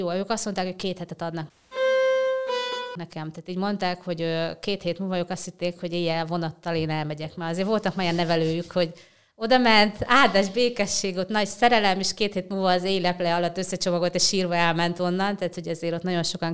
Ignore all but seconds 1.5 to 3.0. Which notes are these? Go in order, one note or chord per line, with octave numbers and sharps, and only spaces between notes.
C5
B4